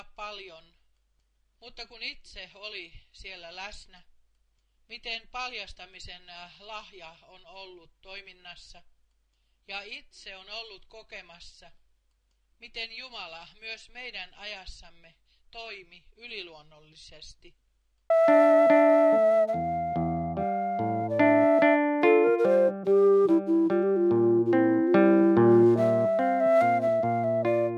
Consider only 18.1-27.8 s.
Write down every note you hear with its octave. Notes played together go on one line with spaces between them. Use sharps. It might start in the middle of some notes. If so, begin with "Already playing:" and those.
Already playing: E5
D4
D4
A3
E5
E2 F5
E2
G3 F5
A2
D5
D4 E5
D4
F4 A4
A#4
A#4
G3 C5
G3 G4
G3 E4
E4
G3 F4
G4
F4
A#2
F4
C4 E4
F4
G3 E4
A#2 F4
G3 E5
C4 F5
E5
A#2 F5
E5
A#2 F5
E5
F4 D5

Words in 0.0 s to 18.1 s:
paljon, mutta kun itse oli siellä läsnä, miten paljastamisen äh, lahja on ollut toiminnassa, ja itse on ollut kokemassa, miten Jumala myös meidän ajassamme toimi yliluonnollisesti.